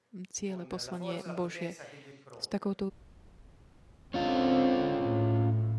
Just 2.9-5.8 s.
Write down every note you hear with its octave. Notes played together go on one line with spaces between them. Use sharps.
D3 C4 C#4 F4
A2